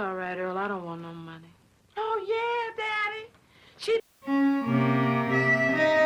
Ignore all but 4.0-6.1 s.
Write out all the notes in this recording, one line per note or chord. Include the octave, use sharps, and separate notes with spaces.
C#4
C3 A#3
C3 E5
D#4 D#5